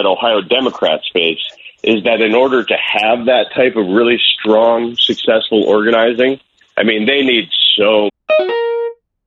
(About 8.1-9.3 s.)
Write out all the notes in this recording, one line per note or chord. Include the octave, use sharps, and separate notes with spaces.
D#5
F#4
A#4